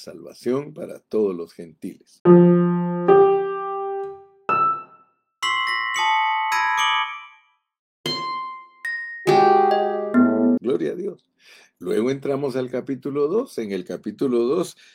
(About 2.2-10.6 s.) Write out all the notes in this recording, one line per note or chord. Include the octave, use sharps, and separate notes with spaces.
F3
G4
E6
C6 C#6 E6 B6 C7 F#7
A#6 B6
A5 D#6 C#7 F#7
B5 E6 G#6 A#6 D7 D#7
D6 D#6 C#7 D7 F#7 G7
C6
A#6
G#3 F#4 G4
D#5
A2 B3